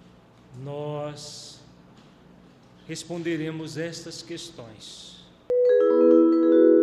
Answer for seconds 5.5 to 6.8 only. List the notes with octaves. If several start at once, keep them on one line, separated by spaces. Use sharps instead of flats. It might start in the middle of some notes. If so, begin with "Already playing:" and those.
Already playing: B4
B4
G#4
E4
B3
B3
E4
B4
G#4
F#4